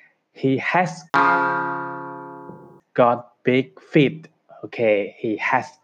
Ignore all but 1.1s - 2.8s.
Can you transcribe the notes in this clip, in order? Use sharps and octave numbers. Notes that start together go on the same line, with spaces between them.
C#3 F3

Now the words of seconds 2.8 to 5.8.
got big feet okay he has